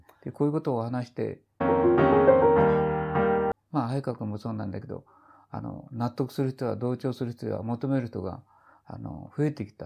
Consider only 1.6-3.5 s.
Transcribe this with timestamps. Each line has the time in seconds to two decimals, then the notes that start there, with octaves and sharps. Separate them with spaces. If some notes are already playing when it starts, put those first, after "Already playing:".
Already playing: F2 D#3 A#3 C#4
1.69 A#4
1.83 F4
1.97 F2 D#3 A#3 C#4 G4
2.12 G#4
2.27 C5
2.42 A#4
2.56 D#2 D#3 G3 A#3
3.14 D#2 D#3 G3 A#3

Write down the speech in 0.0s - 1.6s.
で、こういうことを話して、